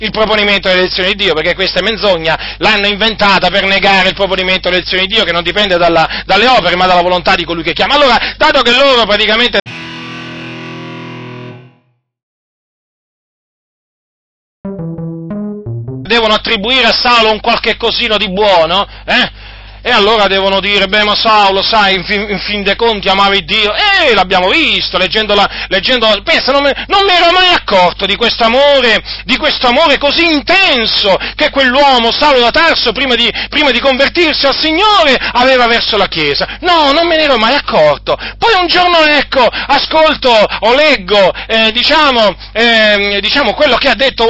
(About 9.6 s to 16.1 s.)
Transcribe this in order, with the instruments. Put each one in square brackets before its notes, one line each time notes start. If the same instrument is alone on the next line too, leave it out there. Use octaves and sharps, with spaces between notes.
[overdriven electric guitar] B2 E3
[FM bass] G3
E3
E3
G#3
A#2
C3